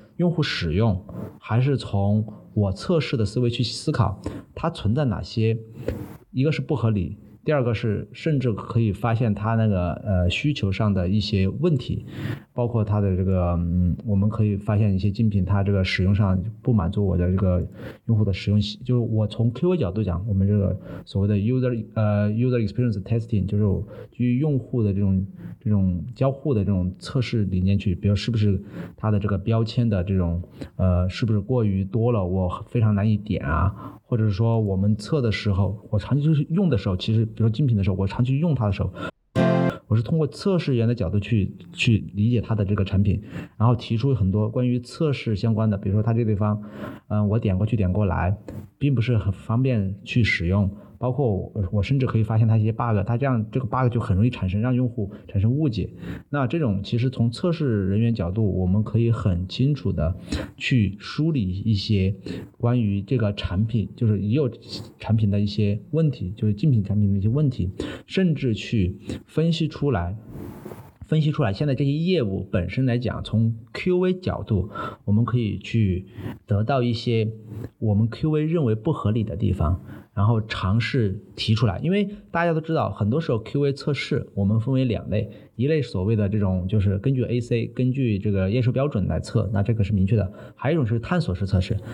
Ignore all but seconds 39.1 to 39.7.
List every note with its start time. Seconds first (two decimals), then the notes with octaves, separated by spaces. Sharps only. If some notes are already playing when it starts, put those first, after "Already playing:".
39.35 C3 F3 A3 C4 C5